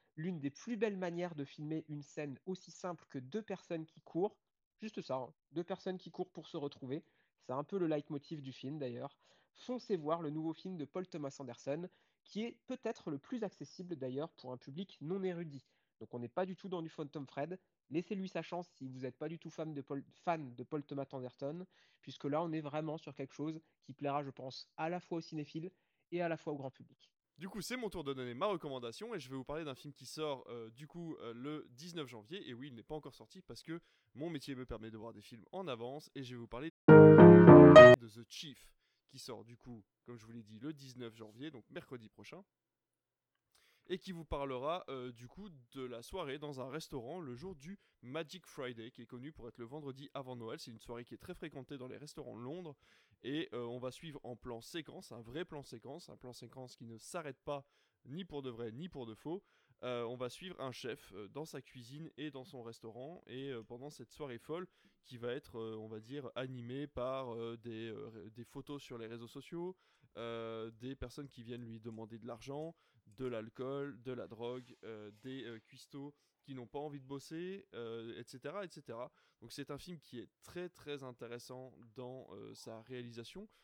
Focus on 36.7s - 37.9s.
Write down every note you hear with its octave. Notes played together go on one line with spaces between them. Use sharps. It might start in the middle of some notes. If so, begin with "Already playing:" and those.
G#2 D#3 A#4
G#2 F3
F2 D3 F3
B2 D#5